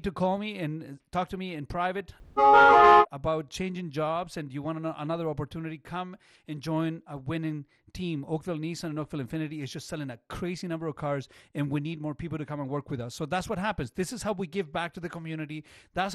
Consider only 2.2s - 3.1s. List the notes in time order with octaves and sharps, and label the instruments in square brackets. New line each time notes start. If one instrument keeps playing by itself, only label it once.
[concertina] C#4 G#4
A#4
F4 G#4
G#4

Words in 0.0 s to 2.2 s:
to call me and talk to me in private